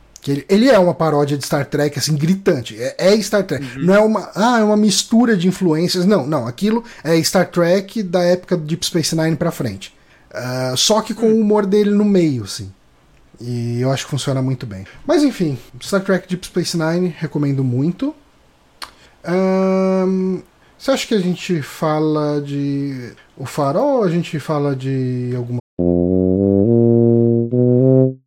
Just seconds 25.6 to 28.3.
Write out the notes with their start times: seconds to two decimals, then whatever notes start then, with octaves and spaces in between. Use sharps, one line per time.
25.79 F2
26.08 F#2
26.36 G2
26.65 A#2
27.52 B2
27.80 C3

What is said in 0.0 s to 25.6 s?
Que ele, ele, é uma paródia de Star Trek, assim, gritante. É, é Star Trek. Uhum. Não é uma. Ah, é uma mistura de influências. Não, não. Aquilo é Star Trek da época do Deep Space Nine pra frente. Uh, só que com o humor dele no meio, assim. E eu acho que funciona muito bem. Mas enfim, Star Trek Deep Space Nine, recomendo muito. Um, você acha que a gente fala de o farol ou a gente fala de alguma